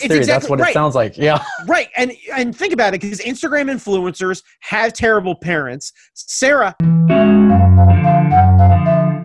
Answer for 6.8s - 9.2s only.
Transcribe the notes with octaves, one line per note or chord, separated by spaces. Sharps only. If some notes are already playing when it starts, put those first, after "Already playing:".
Already playing: E3
G#3 C#4 F#4 E5
F#2 F5
F5
D3 F3
F5
F#2 F#5
F5
D3 F3
E5